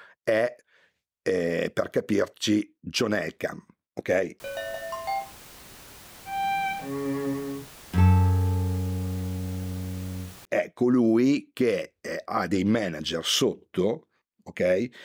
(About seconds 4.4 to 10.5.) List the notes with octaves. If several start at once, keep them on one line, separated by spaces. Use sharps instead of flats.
C#5
E5
E5
C6
G5
G5
C#3
F#2 A4